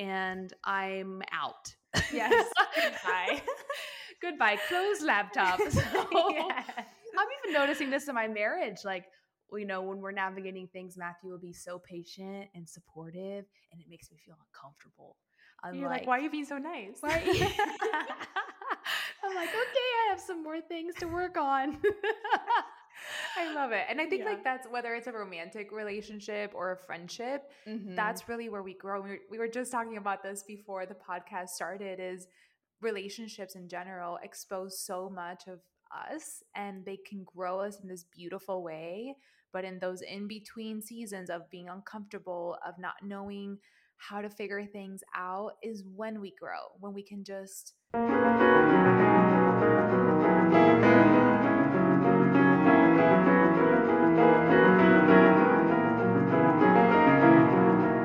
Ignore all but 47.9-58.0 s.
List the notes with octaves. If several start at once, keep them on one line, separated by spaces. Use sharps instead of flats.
A#3
C#4 G#4 B4
A#3
C#4 F#4 B4
D#3
F#3 C#4
B2
G#3 D#4 G#4
F#3
C#4 G#4 B4
A#2
G#3 D#4 F#4 A#4
A#2
F#3 B3
D#3
F#3 B3 E4 G#4
E3
A#3 E4 G#4
A#2
G#3 B3 E4
D#3
G#3 B3
G#3
C#4 E4
C#3
F#3 C#4 E4
C#3
F#3 A#3
C#3
F#3 C#4
D#3
A#3 C#4 E4
E3
B3 E4 G#4
F#3
C#4 F#4 B4
E3
B3 E4 A#4
A#3
E4 G#4 B4
E3
A#3 D#4 G#4 B4
E3
A#3 C#4 F#4 B4
F#3
B3 E4 B4
D#3
F#3 C#4 E4 A#4
D#3
G#3 B3
E3
A#3 E4 A#4
A#2
F#3 A#3
C#3
E3 B3 E4 G#4
D#3
F#3 C#4 G#4
A#3
D#4 A#4
C#3
E3 A#3 E4
B2
F#3 A#3
D#3
A#3 E4 A#4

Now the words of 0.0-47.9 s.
And I'm out. Yes. Goodbye. Goodbye. Close laptop. So, yes. I'm even noticing this in my marriage. Like, you know, when we're navigating things, Matthew will be so patient and supportive, and it makes me feel uncomfortable. I'm You're like, like, why are you being so nice? Why? I'm like, okay, I have some more things to work on. I love it. And I think yeah. like that's whether it's a romantic relationship or a friendship, mm-hmm. that's really where we grow. We were, we were just talking about this before the podcast started is relationships in general expose so much of us and they can grow us in this beautiful way. But in those in between seasons of being uncomfortable, of not knowing how to figure things out, is when we grow, when we can just